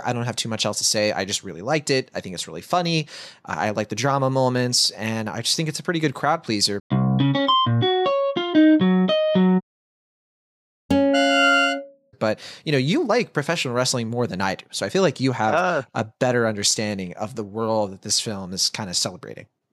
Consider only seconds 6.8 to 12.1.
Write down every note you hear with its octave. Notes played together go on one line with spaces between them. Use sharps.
C2
C#3
C#4
C6
A#2
F#4
C#5
F4
D#4
F#3
D#5
F#3
C#4
F5 F6 F#6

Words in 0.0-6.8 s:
I don't have too much else to say. I just really liked it. I think it's really funny. I like the drama moments, and I just think it's a pretty good crowd pleaser.